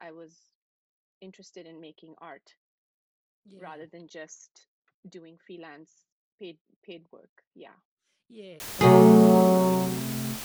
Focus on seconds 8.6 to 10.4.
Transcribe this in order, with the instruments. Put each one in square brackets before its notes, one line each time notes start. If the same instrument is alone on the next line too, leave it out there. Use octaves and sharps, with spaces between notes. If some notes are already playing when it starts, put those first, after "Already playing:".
[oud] C3 A3 G#4 [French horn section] F#3